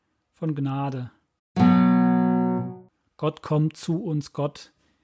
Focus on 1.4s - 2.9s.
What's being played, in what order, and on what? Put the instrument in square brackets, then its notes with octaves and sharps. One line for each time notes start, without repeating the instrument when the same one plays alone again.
[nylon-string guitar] B2 F#3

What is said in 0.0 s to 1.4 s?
von Gnade.